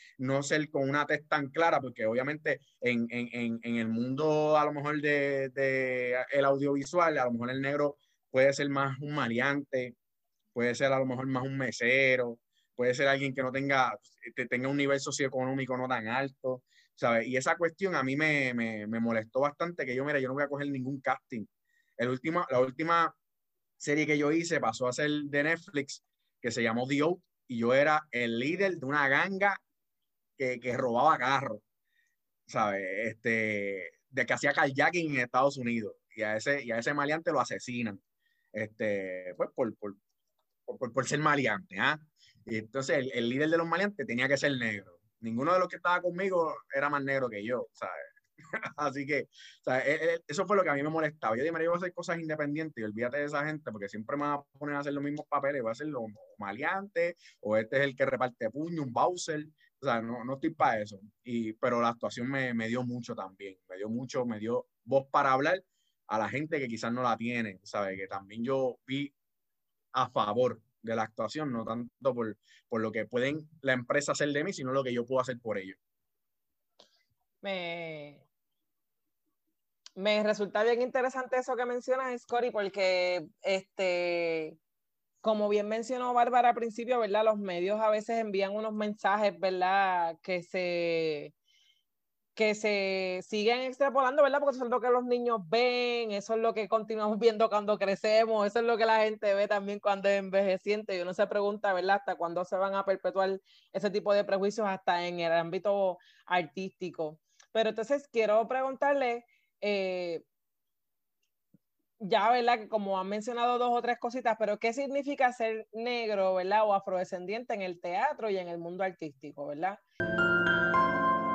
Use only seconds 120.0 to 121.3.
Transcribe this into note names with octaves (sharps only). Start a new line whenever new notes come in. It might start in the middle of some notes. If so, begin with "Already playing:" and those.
Already playing: A2 F3 G6
F6
G6
C6